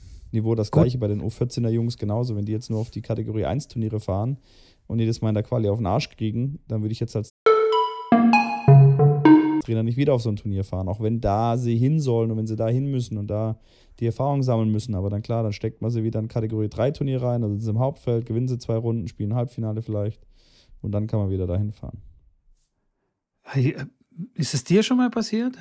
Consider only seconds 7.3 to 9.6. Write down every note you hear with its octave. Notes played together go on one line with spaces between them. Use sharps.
A4
B5
A#3
G#5
C#3
D3
D#4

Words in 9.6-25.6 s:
Trainer nicht wieder auf so ein Turnier fahren. Auch wenn da sie hin sollen und wenn sie da hin müssen und da die Erfahrung sammeln müssen. Aber dann klar, dann steckt man sie wieder in Kategorie 3 Turnier rein, also sind sie im Hauptfeld, gewinnen sie zwei Runden, spielen Halbfinale vielleicht und dann kann man wieder dahin fahren. Ist es dir schon mal passiert?